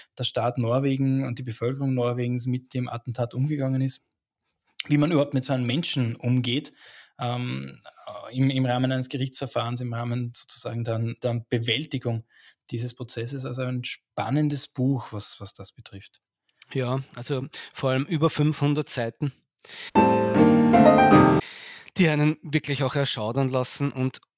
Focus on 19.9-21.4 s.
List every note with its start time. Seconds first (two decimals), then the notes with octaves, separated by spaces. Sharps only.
19.95 A2 G3 C4 A5
20.35 G2 D#3 A#3
20.73 D3 A3 C4 F5
20.85 D#5
20.98 G5
21.11 F2 C3 D#3 G3 D#6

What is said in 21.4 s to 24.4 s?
die einen wirklich auch erschaudern lassen und